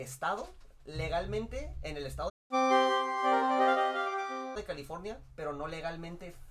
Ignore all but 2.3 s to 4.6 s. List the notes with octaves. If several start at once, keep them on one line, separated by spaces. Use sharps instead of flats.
C4 D6
G4 C6
G4
G4
C4 D5
A#4
C4 C5
D5
G4 D#5
F5
G4 D#5
G4 F5
D6
G4
D6
C4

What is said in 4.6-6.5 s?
de California, pero no legalmente